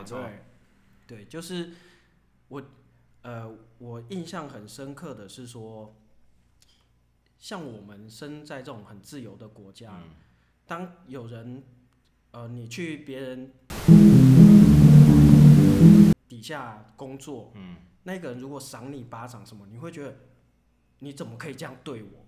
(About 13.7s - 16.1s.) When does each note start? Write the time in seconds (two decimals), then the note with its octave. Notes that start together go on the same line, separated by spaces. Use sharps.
13.88 E3 G#3
14.12 C3
14.36 E3 G#3
14.61 D2
14.83 D3 F#3 A#3
15.08 D2
15.32 D3 F#3 A#3
15.57 G2
15.81 E3 G#3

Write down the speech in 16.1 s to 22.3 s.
底下工作，嗯、那个人如果赏你巴掌什么，你会觉得你怎么可以这样对我？